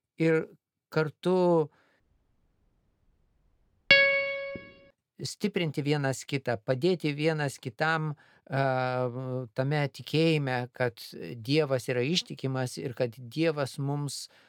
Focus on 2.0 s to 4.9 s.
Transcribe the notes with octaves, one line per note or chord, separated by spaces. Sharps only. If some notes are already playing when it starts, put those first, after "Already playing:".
C#5